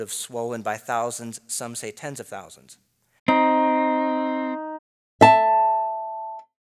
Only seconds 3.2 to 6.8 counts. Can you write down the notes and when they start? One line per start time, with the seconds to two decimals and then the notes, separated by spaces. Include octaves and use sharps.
3.28 C4 D#4
5.21 E5 A5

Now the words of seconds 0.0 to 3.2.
have swollen by thousands, some say tens of thousands.